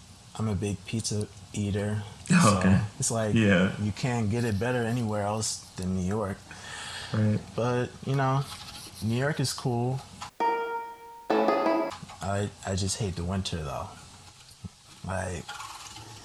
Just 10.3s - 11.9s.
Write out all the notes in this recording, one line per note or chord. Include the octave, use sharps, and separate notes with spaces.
A#4
E3 A3 C#4 A4
G#4
E4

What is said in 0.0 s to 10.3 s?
I'm a big pizza eater. Oh, okay. It's like Yeah. you can't get it better anywhere else than New York. Right. But you know, New York is cool.